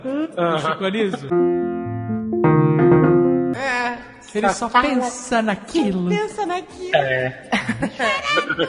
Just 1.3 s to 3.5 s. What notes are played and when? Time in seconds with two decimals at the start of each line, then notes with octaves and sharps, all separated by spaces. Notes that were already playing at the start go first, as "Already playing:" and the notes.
Already playing: F3
1.40 C4
1.62 A3
1.86 A2
2.09 A3
2.33 F4
2.44 D#3
2.55 C#3
2.79 F3 C4
2.91 D#3
3.02 F3 C4
3.25 C4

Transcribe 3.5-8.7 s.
É. Ele só pensa naquilo. Pensa naquilo.